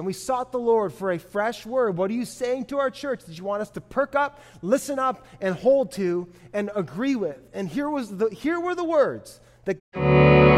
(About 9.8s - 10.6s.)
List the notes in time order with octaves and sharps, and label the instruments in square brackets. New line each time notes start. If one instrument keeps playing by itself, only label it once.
[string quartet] D2 D3 F#3 B3